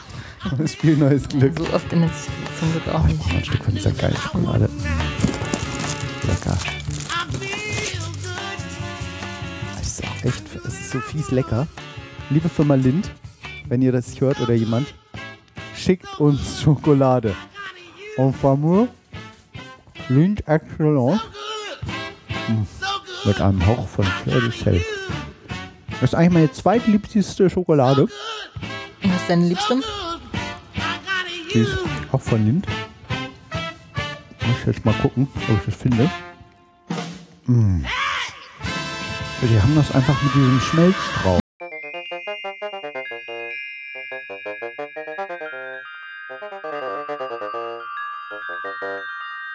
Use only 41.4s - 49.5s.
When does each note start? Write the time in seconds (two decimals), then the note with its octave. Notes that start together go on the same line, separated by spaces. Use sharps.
41.60 F3 D7
41.71 D#3 C7
41.83 D3 D#7
41.94 F3 F7
42.06 F7
42.11 F3
42.16 D#7
42.27 G#3
42.44 G3
42.61 G#3
42.72 G3
42.83 D3
42.95 C3 C7
43.05 G#6
43.11 A#2
43.16 D#7
43.28 A#2 F7
43.40 D#7
43.51 D7
43.94 C3 C7
44.11 C3 G#6
44.29 G2
44.46 G#2
44.62 A#2
44.78 D3
44.96 D#3 A#6
45.07 D#3
45.12 G#6
45.18 G3
45.29 F3 G6
45.41 D#3
45.46 F6
45.52 C3
45.62 G6
45.74 G#6
45.85 D#6
45.95 F6
46.03 D#6
46.30 C3
46.41 G#3
46.52 G3
46.64 D#3 D6
46.71 D3
46.75 D#6
46.81 C3
46.86 G2 D6
46.96 D3 D#6
47.08 D3 D#6
47.19 C3 D#6
47.30 A#2 D6
47.41 G#2
47.47 D6
47.53 A#2
47.64 D#6
47.80 F6
47.97 G#6
48.14 D#6
48.31 G#2 F6
48.42 G6
48.48 F2
48.53 G#6
48.64 G2 A#6
48.82 G2 A#6
48.98 G6
49.09 F6
49.21 D#6
49.31 D#6